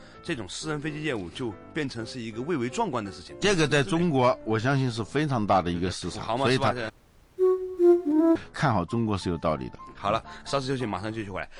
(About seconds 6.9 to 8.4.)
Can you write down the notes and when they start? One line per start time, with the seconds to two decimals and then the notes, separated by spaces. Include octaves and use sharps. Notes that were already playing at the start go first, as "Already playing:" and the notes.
7.39 F#4
7.79 F4
8.05 D4
8.12 D#4
8.20 E4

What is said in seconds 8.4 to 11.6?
看好中国是有道理的。好了，稍事休息，马上继续回来。